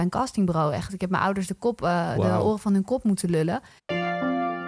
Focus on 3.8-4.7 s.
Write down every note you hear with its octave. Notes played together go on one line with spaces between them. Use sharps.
F3 D5 F5
C4